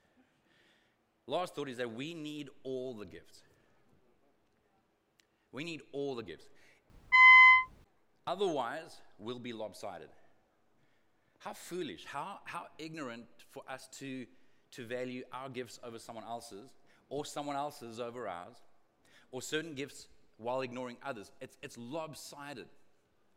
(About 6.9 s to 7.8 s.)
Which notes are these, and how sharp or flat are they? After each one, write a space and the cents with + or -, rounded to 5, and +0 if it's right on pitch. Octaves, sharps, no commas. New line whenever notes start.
C6 -40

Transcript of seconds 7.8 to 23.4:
Otherwise, we'll be lopsided. How foolish, how, how ignorant for us to, to value our gifts over someone else's, or someone else's over ours, or certain gifts while ignoring others. It's, it's lopsided.